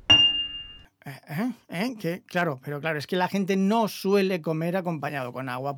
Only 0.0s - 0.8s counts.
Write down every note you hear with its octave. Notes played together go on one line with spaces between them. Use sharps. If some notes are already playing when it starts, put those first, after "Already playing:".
F7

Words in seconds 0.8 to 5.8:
¿eh? ¿eh? ¿eh? que Claro, pero claro, es que la gente no suele comer acompañado con agua.